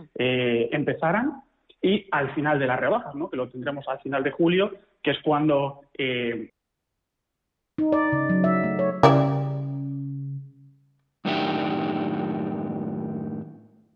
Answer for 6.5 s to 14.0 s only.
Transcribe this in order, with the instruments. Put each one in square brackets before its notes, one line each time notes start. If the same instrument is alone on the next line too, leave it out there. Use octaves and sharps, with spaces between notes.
[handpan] D#4
D5
C#3
F#3
E5
A3
C#5
[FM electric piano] C#3 [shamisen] G3 E4 D5
[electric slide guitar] F#2 A2 D#3 D4 G4 E5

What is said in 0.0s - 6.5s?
eh, empezaran, y al final de las rebajas, ¿no? que lo tendremos al final de julio, que es cuando eh,